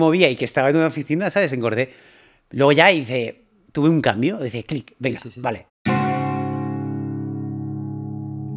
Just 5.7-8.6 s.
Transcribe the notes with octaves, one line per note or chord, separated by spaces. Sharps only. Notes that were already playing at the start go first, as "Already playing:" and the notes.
G#2 C#3 F#4 C5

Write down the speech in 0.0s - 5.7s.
movía y que estaba en una oficina, ¿sabes? Engordé. Luego ya hice, tuve un cambio, dice, clic, venga, sí, sí. vale,